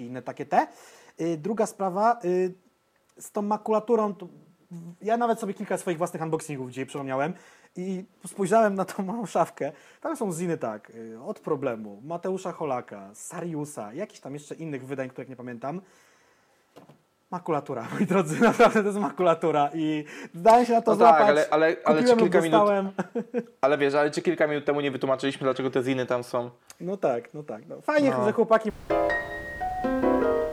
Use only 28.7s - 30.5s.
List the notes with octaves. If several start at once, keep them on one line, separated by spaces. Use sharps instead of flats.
E4 G#4 C5 D5 F5
A#6
F#5
C4
C4 D4 E4 F#4 B4 C5
G#4 A#4 D#5